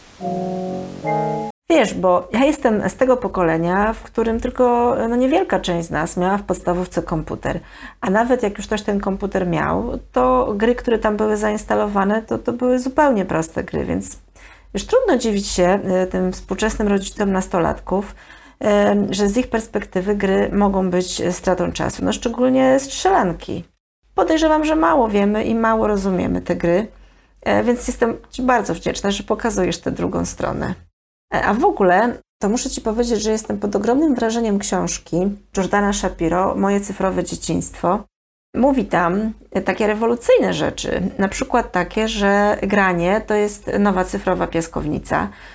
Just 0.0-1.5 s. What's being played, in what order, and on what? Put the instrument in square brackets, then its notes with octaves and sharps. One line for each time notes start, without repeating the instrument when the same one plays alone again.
[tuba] E1 [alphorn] F#3 [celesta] F5
[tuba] F#1
[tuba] D#3 [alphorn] A3 [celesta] C#5 G#5 C7